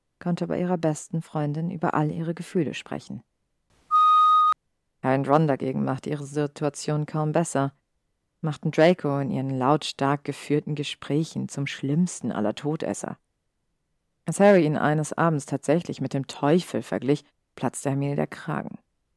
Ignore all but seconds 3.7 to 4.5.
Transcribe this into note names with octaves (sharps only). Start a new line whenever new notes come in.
D#6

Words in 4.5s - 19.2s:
Herr Ron dagegen machte ihre Situation kaum besser– machten Draco in ihren lautstark geführten Gesprächen zum schlimmsten aller Todesser. Als Harry ihn eines Abends tatsächlich mit dem Teufel verglich, platzte Hermine der Kragen.